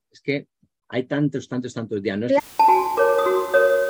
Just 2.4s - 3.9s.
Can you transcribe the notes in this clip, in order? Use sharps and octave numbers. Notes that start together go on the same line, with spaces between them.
A5
F#4 G#5
A#4 C#5 D6
D#6
F#4 E6
A#4 C#5 D#6